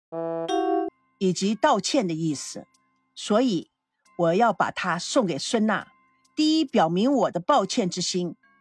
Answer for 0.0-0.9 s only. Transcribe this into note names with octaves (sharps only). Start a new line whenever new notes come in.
E3
E4 F#4 G4 F5